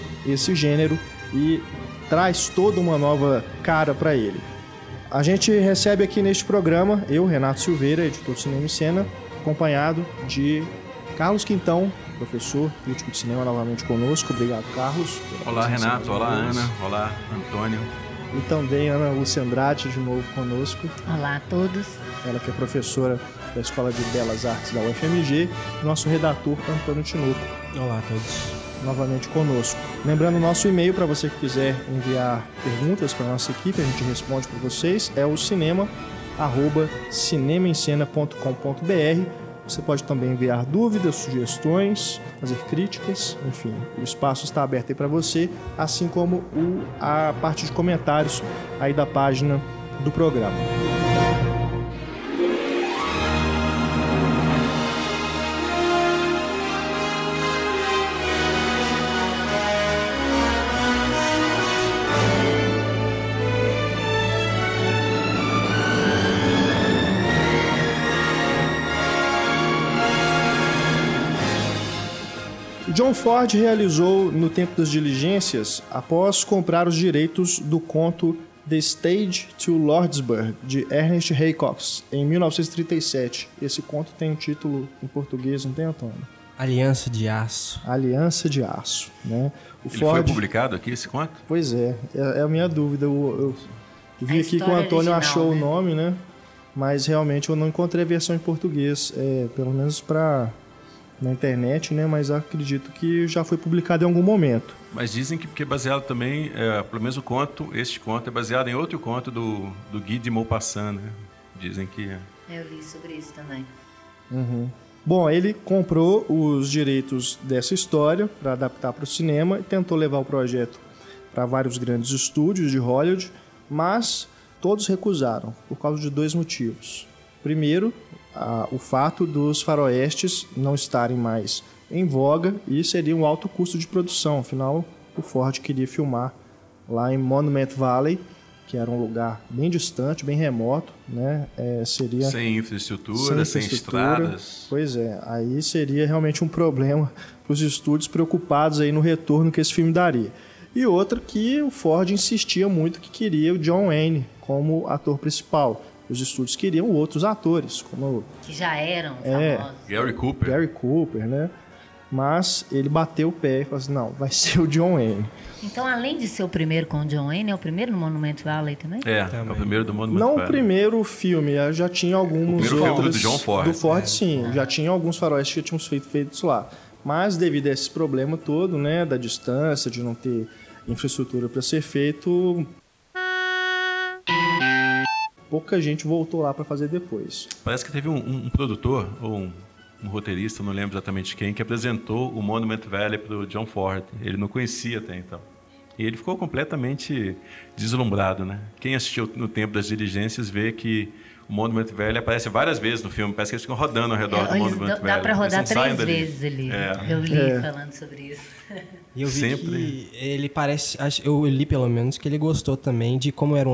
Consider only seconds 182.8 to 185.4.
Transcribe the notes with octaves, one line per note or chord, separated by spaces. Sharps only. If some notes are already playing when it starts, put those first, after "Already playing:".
F#4
E3 F3 B5
C3 G5
A5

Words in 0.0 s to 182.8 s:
esse gênero e traz toda uma nova cara para ele. A gente recebe aqui neste programa eu, Renato Silveira, editor de cinema e cena, acompanhado de Carlos Quintão, professor, crítico de cinema novamente conosco. Obrigado, Carlos. Olá, Renato. Olá, Ana. Olá, Antônio. E também Ana Lúcia Andrade de novo conosco. Olá a todos. Ela que é professora da Escola de Belas Artes da UFMG. E nosso redator, Antônio Tinoco. Olá a todos. Novamente conosco. Lembrando o nosso e-mail para você que quiser enviar perguntas para nossa equipe, a gente responde para vocês, é o cinema arroba cinemaencena.com.br você pode também enviar dúvidas, sugestões, fazer críticas, enfim, o espaço está aberto aí para você, assim como o, a parte de comentários aí da página do programa. John Ford realizou no tempo das diligências após comprar os direitos do conto The Stage to Lordsburg, de Ernest Haycox, em 1937. Esse conto tem um título em português, não tem, Antônio? Aliança de Aço. Aliança de Aço, né? O Ele Ford... foi publicado aqui, esse conto? Pois é, é, é a minha dúvida. Eu, eu vi aqui que o Antônio original, achou né? o nome, né? Mas realmente eu não encontrei a versão em português, é, pelo menos para na internet, né? Mas acredito que já foi publicado em algum momento. Mas dizem que porque é baseado também, é, pelo menos o conto, este conto é baseado em outro conto do, do Guy de Maupassant, né? Dizem que é. Eu li sobre isso também. Uhum. Bom, ele comprou os direitos dessa história para adaptar para o cinema e tentou levar o projeto para vários grandes estúdios de Hollywood, mas todos recusaram por causa de dois motivos. Primeiro, a, o fato dos faroestes não estarem mais em voga e seria um alto custo de produção. Afinal, o Ford queria filmar lá em Monument Valley, que era um lugar bem distante, bem remoto, né? É, seria sem infraestrutura, sem, infraestrutura, sem estradas. Pois é, aí seria realmente um problema para os estúdios preocupados aí no retorno que esse filme daria. E outra que o Ford insistia muito que queria o John Wayne como ator principal os estúdios queriam outros atores, como que já eram é, famosos. Gary Cooper. Gary Cooper, né? Mas ele bateu o pé e falou assim: não, vai ser o John Wayne. Então, além de ser o primeiro com o John Wayne, é o primeiro no Monument Valley também? É, também. é o primeiro do Monument Não Valley. o primeiro filme, já tinha alguns o outros. Filme do John Ford. Do Ford, é, sim. É. Já tinha alguns faróis que tínhamos feito feitos lá. Mas devido a esse problema todo, né, da distância, de não ter infraestrutura para ser feito,